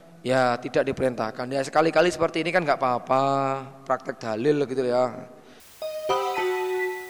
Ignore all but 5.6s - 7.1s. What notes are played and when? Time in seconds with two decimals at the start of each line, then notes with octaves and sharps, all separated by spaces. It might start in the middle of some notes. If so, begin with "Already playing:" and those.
5.82 D#5
6.09 G4 C5 F#5 B5 D#6 E6
6.34 F#4 A5 B6 D#7
6.79 B6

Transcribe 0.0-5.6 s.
ya tidak diperintahkan. Ya sekali-kali seperti ini kan nggak apa-apa praktek dalil gitu ya.